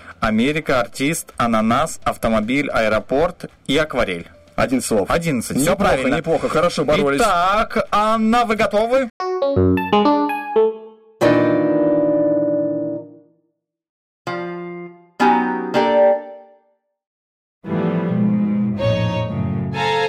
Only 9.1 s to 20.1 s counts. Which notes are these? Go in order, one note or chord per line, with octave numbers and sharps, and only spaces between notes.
F#4
C#4
F#2
A5
G#3
D4
G#5
A3
A#2 D#3 E3 D4 D#4 D5
F3
F#3 B3 C#4 D#4 F#4 G4
A#3 D4 G4 A4 D5
A2 E3 F3 G3 A3 B3
G#2 B2
A#1 F2 A2 D#4 C#5
F#2 A2 C#3
A4 C5 F5 G#5 A#5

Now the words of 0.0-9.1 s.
Америка, артист, ананас, автомобиль, аэропорт и акварель. Один слов. 11. Все Неплохо, правильно. неплохо, хорошо боролись. Итак, Анна, вы готовы?